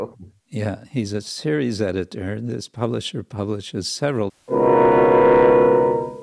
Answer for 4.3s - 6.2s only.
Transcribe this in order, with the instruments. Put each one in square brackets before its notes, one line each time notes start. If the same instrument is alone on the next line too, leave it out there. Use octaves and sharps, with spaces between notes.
[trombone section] G#1 C#2 B2 A#4 B4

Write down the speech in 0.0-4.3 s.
okay Yeah, he's a series editor. This publisher publishes several